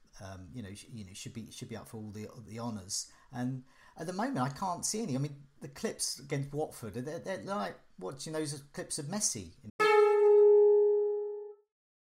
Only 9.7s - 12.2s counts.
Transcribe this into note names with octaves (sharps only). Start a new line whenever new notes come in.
G#4 A4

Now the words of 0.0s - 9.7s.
Um, you know, you know, should be should be up for all the the honours. And at the moment, I can't see any. I mean, the clips against Watford, they're, they're like watching those clips of Messi in